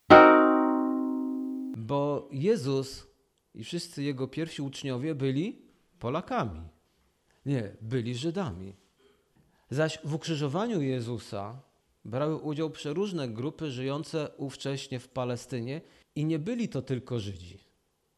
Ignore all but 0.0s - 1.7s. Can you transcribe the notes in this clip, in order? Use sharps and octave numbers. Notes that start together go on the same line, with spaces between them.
C4 D#4 F#4 A#4